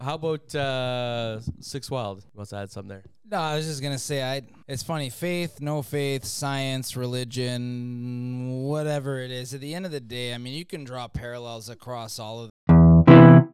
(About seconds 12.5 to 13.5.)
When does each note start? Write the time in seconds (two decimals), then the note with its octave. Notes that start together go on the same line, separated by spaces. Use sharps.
12.69 E2
13.07 C3 E3 B3 E4